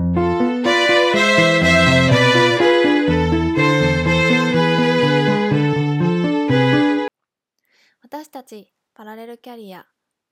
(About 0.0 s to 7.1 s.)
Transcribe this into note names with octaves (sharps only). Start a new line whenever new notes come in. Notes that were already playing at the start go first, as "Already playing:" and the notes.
Already playing: F2
F4 A4
B3
F4 B4 D5
F4
G#3 C5 E5
E3
F2 C5 E5
C3
B2 B4 D5
F4
F4 G#4 B4
D4
E2 A4
E4
D3 A4 C5
E2
E3 A4 C5
B3
E3 G#4 B4
B3
D3
G#3
D3 A4
D3
F3 A4
D4
C3 G#4 B4
D4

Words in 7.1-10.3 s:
私たちパラレルキャリア